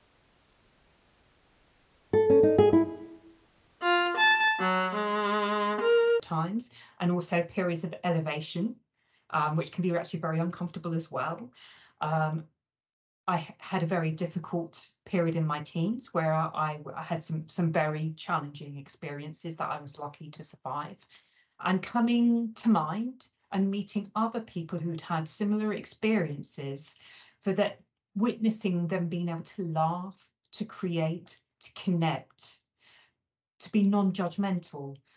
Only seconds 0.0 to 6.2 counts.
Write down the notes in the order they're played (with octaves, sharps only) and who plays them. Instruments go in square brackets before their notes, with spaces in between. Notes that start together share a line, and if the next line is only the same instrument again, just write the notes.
[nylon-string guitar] A4
C#4
D#4
G#4
E4
[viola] F4
A5
F#3
G#3
A#4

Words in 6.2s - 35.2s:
times and also periods of elevation, um, which can be actually very uncomfortable as well. Um, I had a very difficult period in my teens where I, I, had some some very challenging experiences that I was lucky to survive. And coming to mind and meeting other people who'd had similar experiences, for that witnessing them being able to laugh, to create, to connect, to be non-judgmental